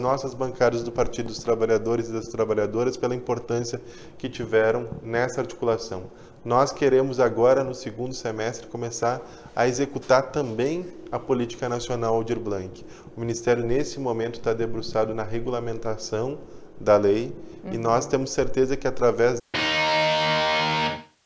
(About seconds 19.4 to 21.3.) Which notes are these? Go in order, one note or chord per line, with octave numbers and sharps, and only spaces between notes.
D#2 D#4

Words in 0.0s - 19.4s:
nossas bancárias do Partido dos Trabalhadores e das Trabalhadoras pela importância que tiveram nessa articulação. Nós queremos agora, no segundo semestre, começar a executar também a Política Nacional Aldir Blanc. O Ministério, nesse momento, está debruçado na regulamentação da lei uhum. e nós temos certeza que através